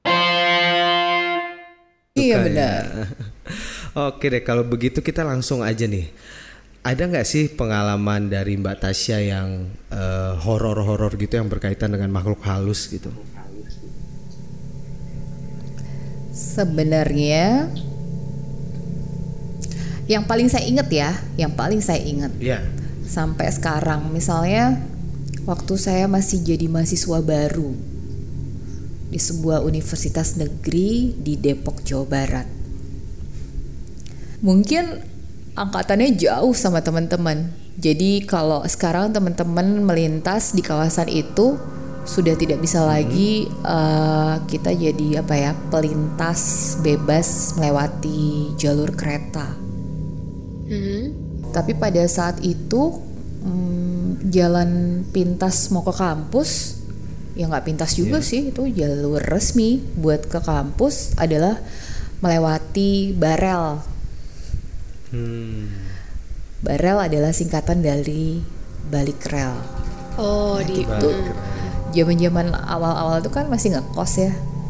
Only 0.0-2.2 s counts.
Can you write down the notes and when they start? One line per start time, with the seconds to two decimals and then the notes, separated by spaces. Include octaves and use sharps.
0.07 F4 C5